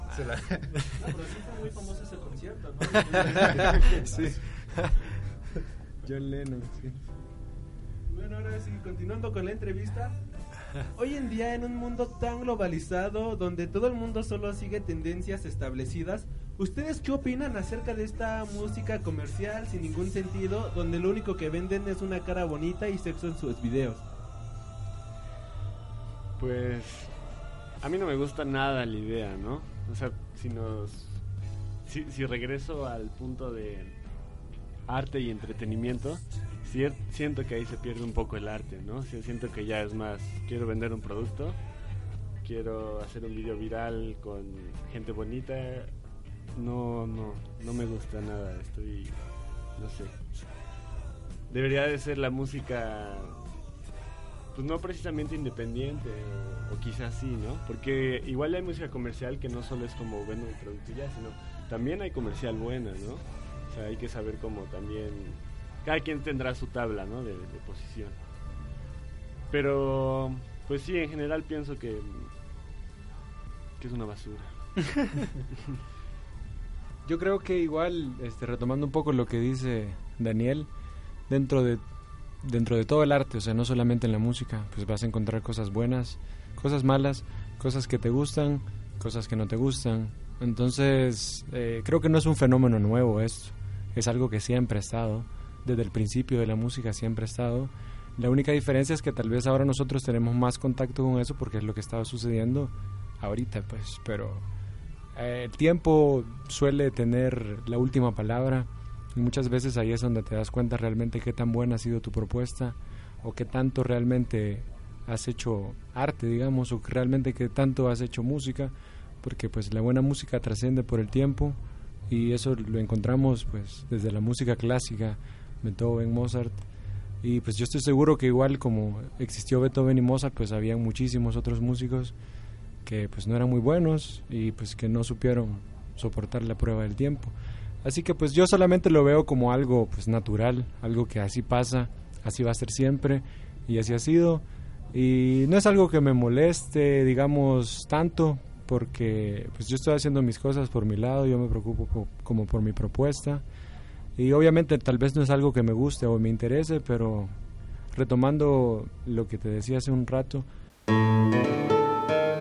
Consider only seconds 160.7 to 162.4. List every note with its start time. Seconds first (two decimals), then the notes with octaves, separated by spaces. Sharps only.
160.88 A2
161.32 B2
161.44 D3
161.70 A4
162.09 D#3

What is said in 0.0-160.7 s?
Se la... pero sí fue muy famoso ese concierto, ¿no? sí. John Lennon, sí. Bueno, ahora sí, continuando con la entrevista. Hoy en día, en un mundo tan globalizado, donde todo el mundo solo sigue tendencias establecidas, ¿ustedes qué opinan acerca de esta música comercial sin ningún sentido, donde lo único que venden es una cara bonita y sexo en sus videos? Pues a mí no me gusta nada la idea, ¿no? O sea, si nos si, regreso al punto de arte y entretenimiento, siento que ahí se pierde un poco el arte, ¿no? siento que ya es más, quiero vender un producto, quiero hacer un video viral con gente bonita. No, no, no me gusta nada, estoy, no sé. Debería de ser la música pues no precisamente independiente, o, quizás sí, ¿no? Porque igual hay música comercial que no solo es como vendo un producto ya, sino también hay comercial buena, ¿no? O sea, hay que saber cómo también... Cada quien tendrá su tabla, ¿no? De, posición. Pero, pues sí, en general pienso que, que es una basura. Yo creo que igual, este, retomando un poco lo que dice Daniel, dentro de dentro de todo el arte, o sea, no solamente en la música, pues vas a encontrar cosas buenas, cosas malas, cosas que te gustan, cosas que no te gustan. Entonces, eh, creo que no es un fenómeno nuevo esto, es algo que siempre ha estado, desde el principio de la música siempre ha estado. La única diferencia es que tal vez ahora nosotros tenemos más contacto con eso porque es lo que estaba sucediendo ahorita, pues, pero eh, el tiempo suele tener la última palabra y muchas veces ahí es donde te das cuenta realmente qué tan buena ha sido tu propuesta o qué tanto realmente has hecho arte, digamos, o realmente qué tanto has hecho música, porque pues la buena música trasciende por el tiempo y eso lo encontramos pues desde la música clásica, Beethoven, Mozart, y pues yo estoy seguro que igual como existió Beethoven y Mozart, pues había muchísimos otros músicos que pues no eran muy buenos y pues que no supieron soportar la prueba del tiempo. Así que pues yo solamente lo veo como algo pues natural, algo que así pasa, así va a ser siempre y así ha sido. Y no es algo que me moleste, digamos, tanto, porque pues yo estoy haciendo mis cosas por mi lado, yo me preocupo como por mi propuesta. Y obviamente tal vez no es algo que me guste o me interese, pero retomando lo que te decía hace un rato,